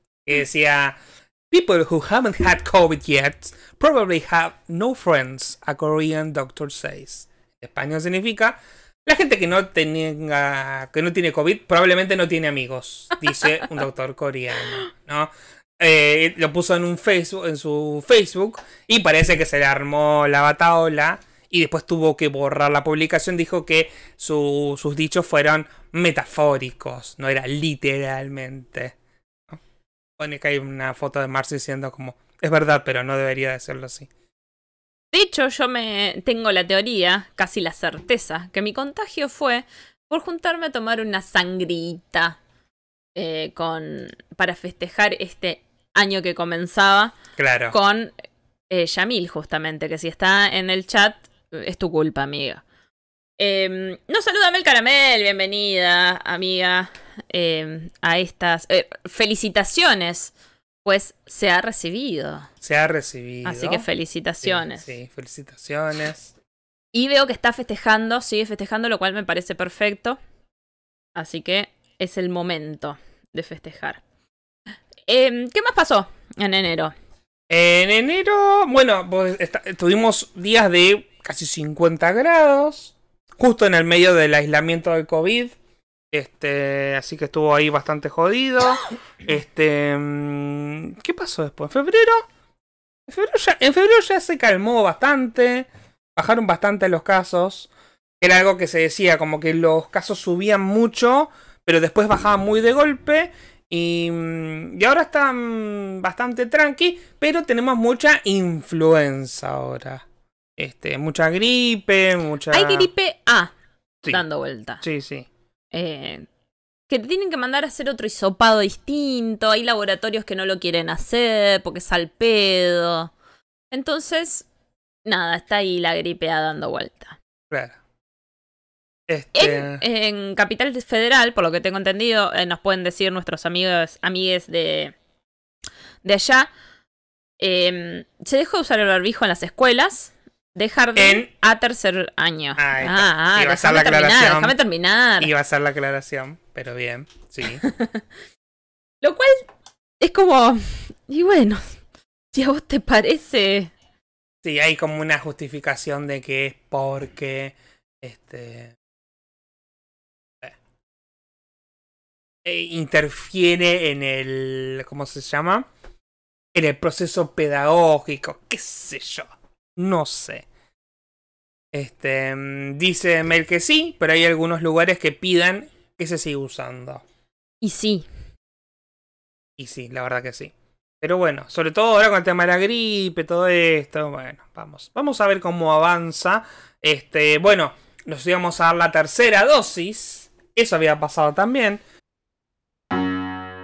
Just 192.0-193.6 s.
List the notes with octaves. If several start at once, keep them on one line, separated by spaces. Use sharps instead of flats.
F#2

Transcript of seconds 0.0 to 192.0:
que decía: People who haven't had COVID yet probably have no friends, a Korean doctor says. En español significa: La gente que no tenga, que no tiene COVID probablemente no tiene amigos, dice un doctor coreano, ¿no? Eh, lo puso en un Facebook, en su Facebook, y parece que se le armó la bataola y después tuvo que borrar la publicación. Dijo que su- sus dichos fueron metafóricos, no era literalmente. ¿No? Pone que hay una foto de Marx diciendo como, es verdad, pero no debería decirlo así. De hecho, yo me tengo la teoría, casi la certeza, que mi contagio fue por juntarme a tomar una sangrita eh, con para festejar este año que comenzaba Claro. con eh, Yamil, justamente, que si está en el chat, es tu culpa, amiga. Eh, no, salúdame el caramel, bienvenida, amiga, eh, a estas eh, felicitaciones, pues se ha recibido. Se ha recibido. Así que felicitaciones. Sí, felicitaciones. Y veo que está festejando, sigue festejando, lo cual me parece perfecto. Así que es el momento de festejar. Em, ¿Qué más pasó en enero? En enero, bueno, pues, tuvimos días de casi 50 grados, justo en el medio del aislamiento del COVID. Este, así que estuvo ahí bastante jodido. Este, mm, ¿qué pasó después? ¿En febrero? En febrero ya, en febrero ya se calmó bastante, bajaron bastante los casos. Era algo que se decía, como que los casos subían mucho, pero después bajaban muy de golpe. Y, mm, y ahora están bastante tranqui, pero tenemos mucha influenza ahora. Este, mucha gripe, mucha. Hay gripe A Sí, dando vuelta. sí, sí. Eh, que te tienen que mandar a hacer otro hisopado distinto. Hay laboratorios que no lo quieren hacer porque es al pedo. Entonces, nada, está ahí la gripe A dando vuelta. Claro. Este, En, en Capital Federal, por lo que tengo entendido, eh, nos pueden decir nuestros amigos, amigues de, de allá, eh, se dejó de usar el barbijo en las escuelas de jardín En- a tercer año. Ahí está. ah, ah, Iba a ser déjame la terminar, déjame terminar. iba a ser la aclaración, pero bien, sí. Lo cual es como, y bueno, si a vos te parece... Sí, hay como una justificación de que es porque. Este. eh, eh, interfiere en el. ¿Cómo se llama? En el proceso pedagógico. ¿Qué sé yo? No sé. Este. mm, Dice Mel que sí, pero hay algunos lugares que pidan que se siga usando. Y sí, Y sí, la verdad que sí. Pero bueno, sobre todo ahora con el tema de la gripe, todo esto, bueno, vamos. Vamos a ver cómo avanza. Este, bueno, nos íbamos a dar la tercera dosis. Eso había pasado también.